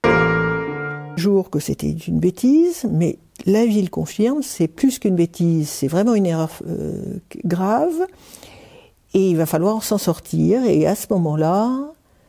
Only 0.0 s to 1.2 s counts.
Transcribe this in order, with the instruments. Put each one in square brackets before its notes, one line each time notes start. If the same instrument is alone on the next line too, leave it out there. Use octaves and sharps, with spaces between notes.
[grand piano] A1 [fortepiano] G3 A#3 F4 [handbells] A4 C5 [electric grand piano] A#4
[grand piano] D3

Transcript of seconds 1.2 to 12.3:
jour que c'était une bêtise, mais la vie le confirme, c'est plus qu'une bêtise, c'est vraiment une erreur euh, grave, et il va falloir s'en sortir. Et à ce moment-là,